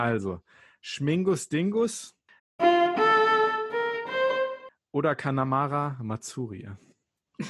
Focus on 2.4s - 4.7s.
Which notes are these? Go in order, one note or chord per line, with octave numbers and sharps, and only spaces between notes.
F4
A4
A#4
C5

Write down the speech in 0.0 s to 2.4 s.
Also, Schmingus Dingus